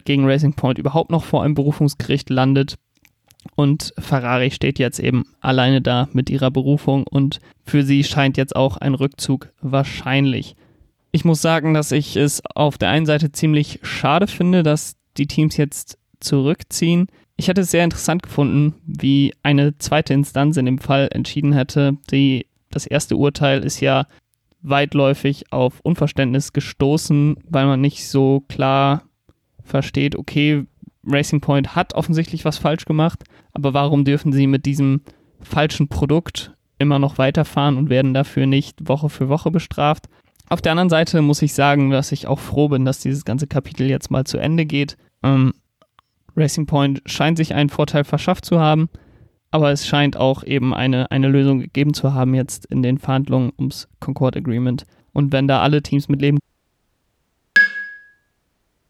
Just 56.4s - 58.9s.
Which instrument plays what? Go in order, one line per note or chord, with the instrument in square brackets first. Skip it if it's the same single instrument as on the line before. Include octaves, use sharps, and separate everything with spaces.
[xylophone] G#6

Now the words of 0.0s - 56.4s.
gegen Racing Point überhaupt noch vor einem Berufungsgericht landet. Und Ferrari steht jetzt eben alleine da mit ihrer Berufung und für sie scheint jetzt auch ein Rückzug wahrscheinlich. Ich muss sagen, dass ich es auf der einen Seite ziemlich schade finde, dass die Teams jetzt zurückziehen. Ich hätte es sehr interessant gefunden, wie eine zweite Instanz in dem Fall entschieden hätte. Die, das erste Urteil ist ja weitläufig auf Unverständnis gestoßen, weil man nicht so klar versteht, okay, Racing Point hat offensichtlich was falsch gemacht, aber warum dürfen sie mit diesem falschen Produkt immer noch weiterfahren und werden dafür nicht Woche für Woche bestraft? Auf der anderen Seite muss ich sagen, dass ich auch froh bin, dass dieses ganze Kapitel jetzt mal zu Ende geht. Ähm, Racing Point scheint sich einen Vorteil verschafft zu haben, aber es scheint auch eben eine, eine Lösung gegeben zu haben jetzt in den Verhandlungen ums Concord Agreement. Und wenn da alle Teams mitleben